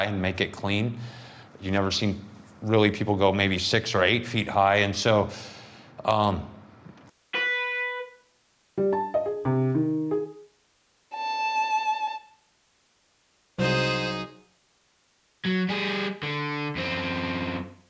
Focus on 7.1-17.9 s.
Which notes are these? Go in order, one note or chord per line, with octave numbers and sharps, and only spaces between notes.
B4
G3
A5
D#5
G#4
C3
D#3
G#4
A5
C2 F#3 D#4 G#4 C5
F#3
G3 G#4
D3
F#2 C4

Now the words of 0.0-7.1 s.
and make it clean. You've never seen really people go maybe six or eight feet high. And so, um,